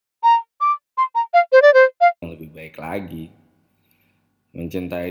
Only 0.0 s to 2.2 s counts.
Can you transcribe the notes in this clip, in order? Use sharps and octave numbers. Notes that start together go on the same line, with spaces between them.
A#5
D6
C6
A#5
F5
C5
D5
C5
F5